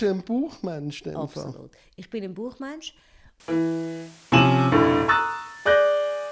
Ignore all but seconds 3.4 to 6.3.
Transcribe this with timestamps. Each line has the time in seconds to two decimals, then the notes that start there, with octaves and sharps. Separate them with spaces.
3.48 E3
4.32 C3 F3 C#4 G#5 E7 F#7
4.72 F1 B1 A2 D3
5.08 A#5 C#6 D#6 E6 F#6 A6
5.65 G#4 D5 F#6 G6 A#6